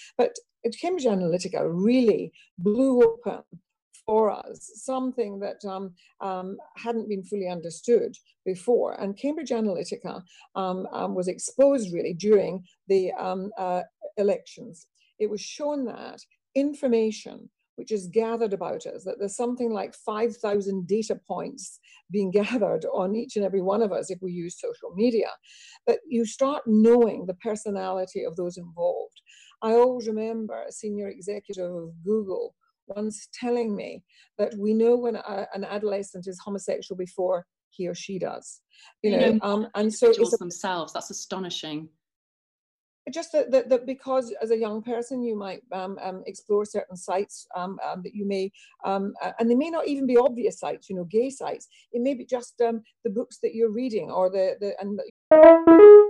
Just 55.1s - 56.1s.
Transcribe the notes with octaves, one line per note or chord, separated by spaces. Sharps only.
D#4
E4
E4
G#4